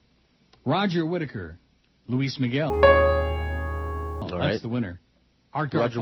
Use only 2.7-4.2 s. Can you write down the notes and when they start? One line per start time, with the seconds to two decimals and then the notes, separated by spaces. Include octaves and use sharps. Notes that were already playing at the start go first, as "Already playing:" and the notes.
Already playing: D#2 G#4
2.83 C#5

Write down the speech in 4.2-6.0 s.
All That's right. the winner. Art Roger?